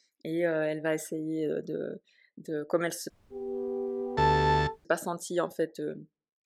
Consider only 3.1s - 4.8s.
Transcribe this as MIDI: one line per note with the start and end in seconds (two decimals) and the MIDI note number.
3.32 4.68 59
3.32 4.68 67
4.17 4.67 38
4.17 4.68 69
4.17 4.67 81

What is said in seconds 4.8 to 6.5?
pas sentie en fait